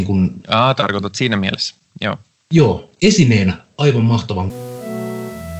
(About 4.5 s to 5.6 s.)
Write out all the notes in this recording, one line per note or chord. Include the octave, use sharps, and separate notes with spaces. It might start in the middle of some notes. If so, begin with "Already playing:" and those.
Already playing: B2 B3
B2 F#3 A3 E5
E2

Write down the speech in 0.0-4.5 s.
kuin, Aa, tarkoitat siinä mielessä. Joo. Joo, esineenä aivan mahtavan